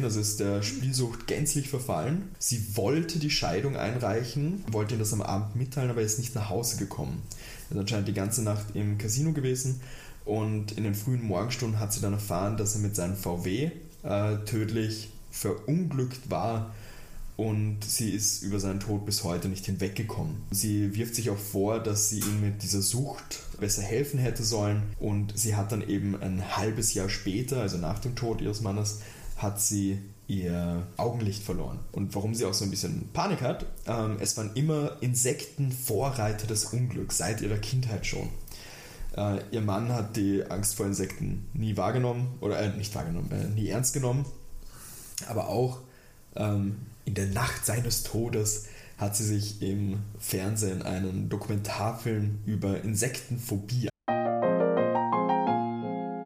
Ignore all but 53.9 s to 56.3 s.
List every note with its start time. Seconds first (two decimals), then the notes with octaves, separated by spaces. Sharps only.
54.08 A#2 D#5 G5
54.25 D5 F5
54.42 F3 G#3 C4 C5 D#5
54.60 A#4 D5
54.77 A#2 C5 D#5
54.95 G5 A#5
55.12 F3 G#3 C4 G#5 C6
55.29 G5 A#5
55.46 A#2 F5 G#5
55.81 F3 G#3 C4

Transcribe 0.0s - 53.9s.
Also ist der Spielsucht gänzlich verfallen. Sie wollte die Scheidung einreichen, wollte ihm das am Abend mitteilen, aber ist nicht nach Hause gekommen. Er ist anscheinend die ganze Nacht im Casino gewesen und in den frühen Morgenstunden hat sie dann erfahren, dass er mit seinem VW äh, tödlich verunglückt war und sie ist über seinen Tod bis heute nicht hinweggekommen. Sie wirft sich auch vor, dass sie ihm mit dieser Sucht besser helfen hätte sollen und sie hat dann eben ein halbes Jahr später, also nach dem Tod ihres Mannes, hat sie ihr Augenlicht verloren. Und warum sie auch so ein bisschen Panik hat, ähm, es waren immer Insekten Vorreiter des Unglücks, seit ihrer Kindheit schon. Äh, ihr Mann hat die Angst vor Insekten nie wahrgenommen, oder äh, nicht wahrgenommen, äh, nie ernst genommen. Aber auch ähm, in der Nacht seines Todes hat sie sich im Fernsehen einen Dokumentarfilm über Insektenphobie